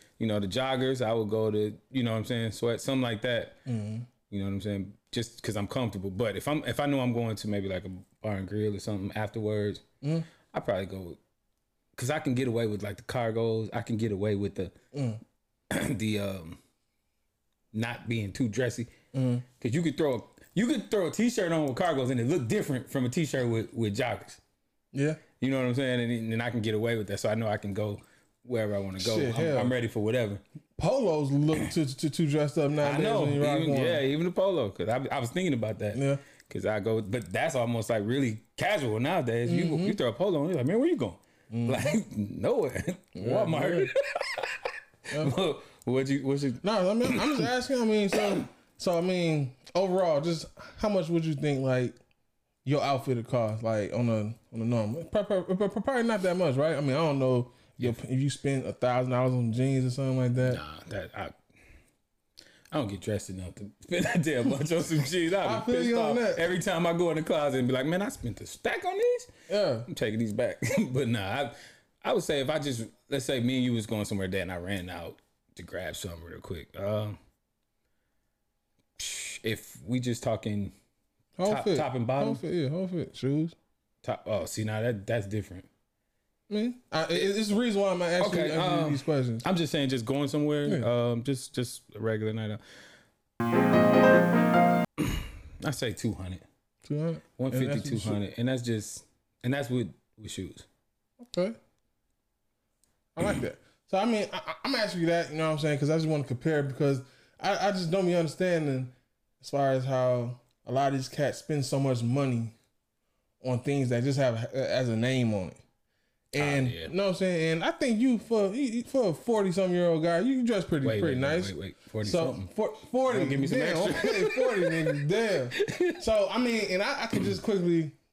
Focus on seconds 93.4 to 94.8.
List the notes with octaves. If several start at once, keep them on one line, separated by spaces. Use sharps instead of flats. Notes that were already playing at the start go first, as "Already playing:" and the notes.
Already playing: A#2
F3 G#3 C4
A#2 D#5
F3 G#3 C4 D#5
C5
F3
A#3 D#4
F3 F5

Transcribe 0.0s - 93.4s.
you know, the joggers. I will go to, you know, what I'm saying, sweat, something like that. Mm-hmm. You know what I'm saying? Just because I'm comfortable. But if I'm if I know I'm going to maybe like a bar and grill or something afterwards, Mm-hmm. I probably go because I can get away with like the cargos. I can get away with the Mm. the um not being too dressy Mm-hmm. because you could throw a you could throw a t-shirt on with cargos and it look different from a t-shirt with with joggers. Yeah. You know what I'm saying? And then I can get away with that, so I know I can go wherever I want to go. Shit, I'm, hell. I'm ready for whatever. Polos look too, too, too dressed up now. I know, When you rock even, yeah, even the polo. Because I, I was thinking about that. Yeah. Because I go, but that's almost like really casual nowadays. You Mm-hmm. you throw a polo on, you're like, man, where you going? Like nowhere, Walmart. what you? What's your? No, I mean, I'm just asking. I mean, so, so I mean, overall, just how much would you think like your outfit would cost, like on a on a normal? Pro- pro- pro- pro- Probably not that much, right? I mean, I don't know if if you spend a thousand dollars on jeans or something like that. Nah, that I. I don't get dressed enough to spend that damn much on some jeans. I'll I be feel pissed you on off that. every time I go in the closet and be like, man, I spent a stack on these. Yeah, I'm taking these back. but nah, I, I would say if I just let's say me and you was going somewhere that and I ran out to grab something real quick. Um, if we just talking whole Top- fit, top and bottom? whole fit, yeah, whole fit, shoes. top, oh, see now that that's different. I mean, I, it's the reason why I'm asking, Okay, um, these questions. I'm just saying, just going somewhere, Yeah. um, just just a regular night out.